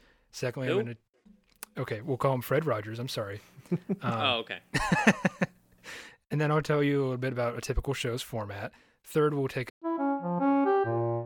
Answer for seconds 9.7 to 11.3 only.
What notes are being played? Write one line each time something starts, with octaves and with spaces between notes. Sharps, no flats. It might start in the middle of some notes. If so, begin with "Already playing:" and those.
E4
C#4
F3
C#4
G4
A#2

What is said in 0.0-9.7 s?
Secondly, Who? I'm going to. Okay, we'll call him Fred Rogers. I'm sorry. Um, oh, okay. and then I'll tell you a little bit about a typical show's format. Third, we'll take